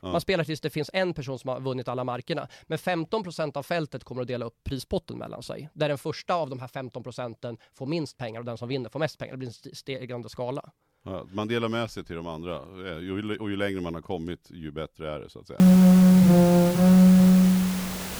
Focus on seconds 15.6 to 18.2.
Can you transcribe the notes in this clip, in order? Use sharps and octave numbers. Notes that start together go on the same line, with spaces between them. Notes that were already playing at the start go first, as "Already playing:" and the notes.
Already playing: F#3
F3
F#3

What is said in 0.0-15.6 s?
Ja. Man spelar tills det finns en person som har vunnit alla markerna. Men 15% av fältet kommer att dela upp prispotten mellan sig. Där den första av de här 15% får minst pengar och den som vinner får mest pengar. Det blir en st- stegrande skala. Ja, man delar med sig till de andra. Eh, Och ju längre man har kommit, ju bättre är det så att säga.